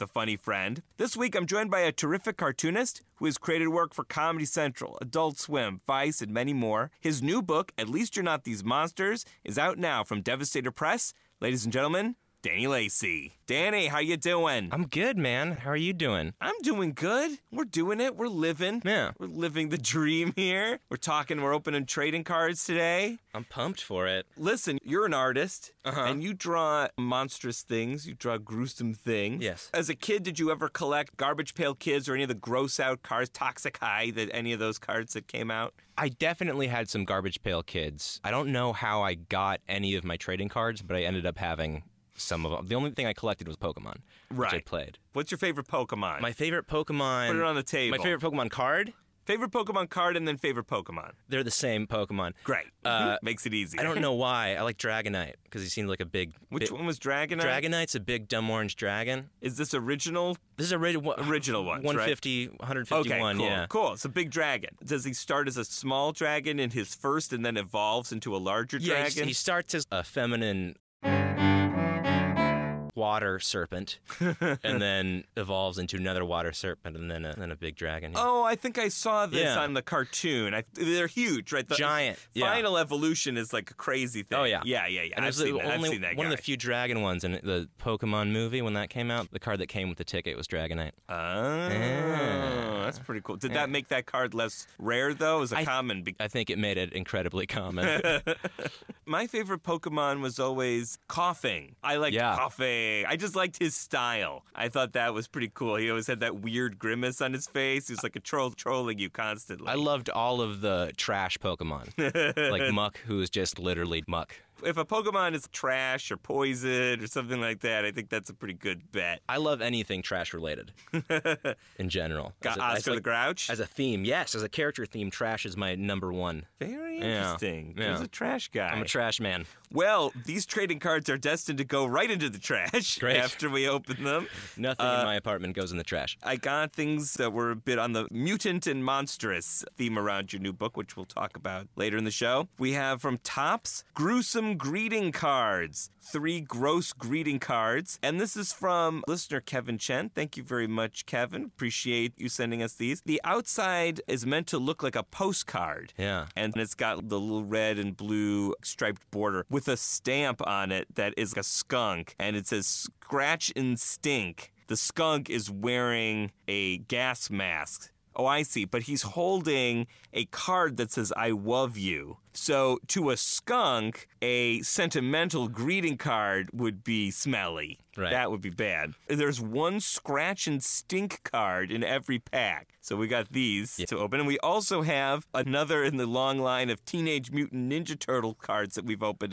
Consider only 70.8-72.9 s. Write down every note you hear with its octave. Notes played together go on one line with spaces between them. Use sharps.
G2 D3 C#4
G2 D3 D4
F#2 E3
F#2 D3 C#4
D2 D3 E4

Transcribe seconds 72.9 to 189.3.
water serpent, and then evolves into another water serpent, and then a, then a big dragon. Oh, I think I saw this Yeah. on the cartoon. I, they're huge, right? The Giant, yeah. Final evolution is like a crazy thing. Oh, yeah. yeah, yeah, yeah. And I've it seen that. I've seen that Guy. one of the few dragon ones in the Pokemon movie when that came out. The card that came with the ticket was Dragonite. Oh, that's pretty cool. Did that make that card less rare though? It was a I- common. Be- I think it made it incredibly common. My favorite Pokemon was always Koffing. I liked Yeah. Koffing. I just liked his style. I thought that was pretty cool. He always had that weird grimace on his face. He was like a troll trolling you constantly. I loved all of the trash Pokemon, like Muk, who is just literally Muck. If a Pokemon is trash or poison or something like that, I think that's a pretty good bet. I love anything trash related in general. Got a- Oscar the Grouch. As a theme, yes. As a character theme, trash is my number one. Very interesting. Yeah. He's a trash guy. I'm a trash man. well, these trading cards are destined to go right into the trash Great. after we open them. Nothing in uh, my apartment goes in the trash. I got things that were a bit on the mutant and monstrous theme around your new book, which we'll talk about later in the show. We have from Topps gruesome greeting cards. Three gross greeting cards. And this is from listener Kevin Chen. Thank you very much, Kevin. Appreciate you sending us these. The outside is meant to look like a postcard. Yeah. And it's got the little red and blue striped border with a stamp on it that is a skunk. And it says scratch and stink. The skunk is wearing a gas mask. Oh, I see. But he's holding a card that says, I love you. So to a skunk, a sentimental greeting card would be smelly. Right. That would be bad. There's one scratch and stink card in every pack. So we got these to open. And we also have another in the long line of Teenage Mutant Ninja Turtle cards that we've opened